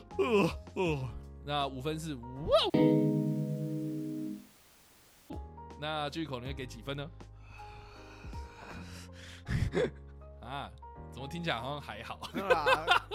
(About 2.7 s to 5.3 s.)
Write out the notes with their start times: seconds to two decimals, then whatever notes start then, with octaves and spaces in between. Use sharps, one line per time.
2.74 D3 D#3 G#3 B3 D#4